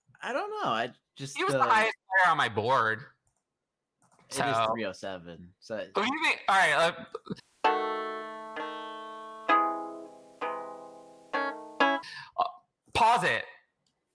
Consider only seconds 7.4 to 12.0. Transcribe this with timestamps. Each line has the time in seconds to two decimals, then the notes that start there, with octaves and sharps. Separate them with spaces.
7.64 D#3 A3 F#4 A4
8.56 D#3 A3
9.48 C3 E3 G#3 E4 G#4
10.41 C3 E3 G#3
11.33 D#3 A3 C#4
11.80 C#4 E4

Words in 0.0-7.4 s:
I don't know. I just He was uh, the highest player on my board. It is So- 307. So Who do you think? All right, uh,